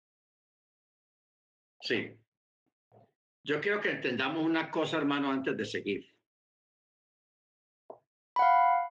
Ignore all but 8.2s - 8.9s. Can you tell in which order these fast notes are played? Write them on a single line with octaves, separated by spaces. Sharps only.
B5 F#5 F5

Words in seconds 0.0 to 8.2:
sí, yo quiero que entendamos una cosa, hermano, antes de seguir.